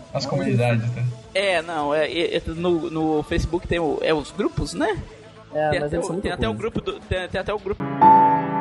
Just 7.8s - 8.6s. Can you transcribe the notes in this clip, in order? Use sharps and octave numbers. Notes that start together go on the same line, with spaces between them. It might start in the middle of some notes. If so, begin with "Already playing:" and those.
Already playing: C#3 E3 G3
E3 G3 A5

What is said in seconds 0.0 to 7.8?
As comunidades, né? É, não, é, é, no, no Facebook tem o, é os grupos, né? É, tem mas até, o, tem até o grupo do tem, tem, até o grupo